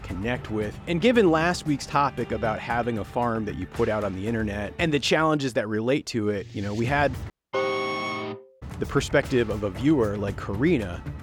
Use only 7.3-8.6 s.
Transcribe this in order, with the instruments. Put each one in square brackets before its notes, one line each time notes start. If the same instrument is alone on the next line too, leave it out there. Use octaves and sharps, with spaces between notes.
[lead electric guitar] A2 D#4 [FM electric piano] G4 [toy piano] C5 [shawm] C#6